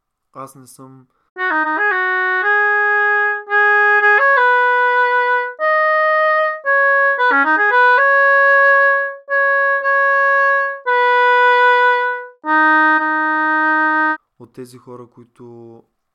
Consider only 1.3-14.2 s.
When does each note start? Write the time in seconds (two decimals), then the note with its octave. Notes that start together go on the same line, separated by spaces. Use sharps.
1.39 F#4
1.51 D#4
1.65 D#4
1.78 G#4
1.91 F#4
2.43 G#4
3.49 G#4
4.01 G#4
4.19 C#5
4.37 B4
5.61 D#5
6.66 C#5
7.19 B4
7.32 C#4
7.45 D#4
7.58 G#4
7.71 B4
7.98 C#5
9.30 C#5
9.83 C#5
10.87 B4
12.47 D#4
12.99 D#4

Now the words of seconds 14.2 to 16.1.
от тези хора, които